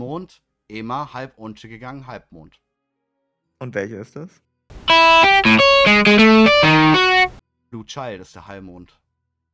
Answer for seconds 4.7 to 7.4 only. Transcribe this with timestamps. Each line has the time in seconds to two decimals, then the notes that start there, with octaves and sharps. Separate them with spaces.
4.90 E4
5.24 G4
5.46 A2
5.60 C#5
5.87 G#3
6.07 G#3
6.19 A3
6.46 D5
6.63 D#3
6.94 F#4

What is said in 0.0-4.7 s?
Mond immer halb untergegangen, Halbmond. Und welcher ist das?